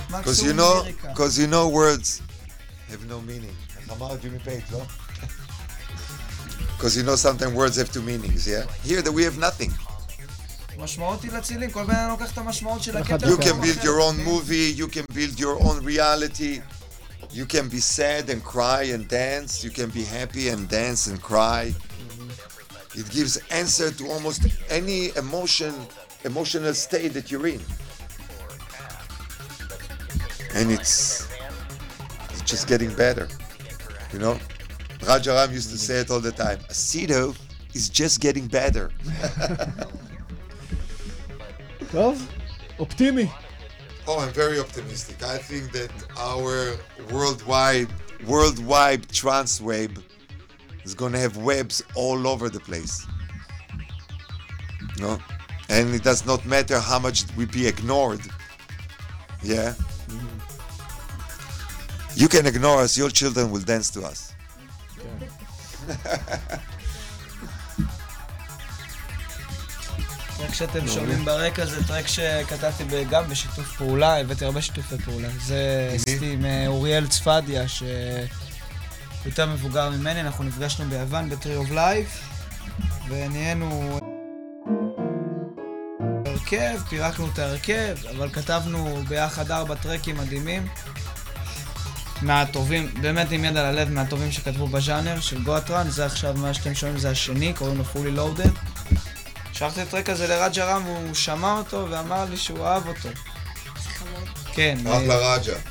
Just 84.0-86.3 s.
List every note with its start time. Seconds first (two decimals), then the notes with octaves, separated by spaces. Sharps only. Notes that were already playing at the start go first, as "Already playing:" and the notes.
84.01 D4 E4
84.66 G#3 A3 D#4 F4 G4 A#4
84.82 C5
84.97 D#3 F3 F#3 A#3 E4 F4
85.57 E4 G#4 C#5
86.00 A#2 F3 G3 E4 F4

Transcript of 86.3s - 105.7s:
הרכב, פירקנו את ההרכב, אבל כתבנו ביחד ארבע טרקים מדהימים. מהטובים, באמת עם יד על הלב, מהטובים שכתבו בז'אנר של גואטרן, זה עכשיו מה שאתם שומעים זה השני, קוראים לו פולי לואודד. שלחתי את הטרק הזה לרג'ה רם, הוא שמע אותו ואמר לי שהוא אהב אותו. כן, אה, רג'ה.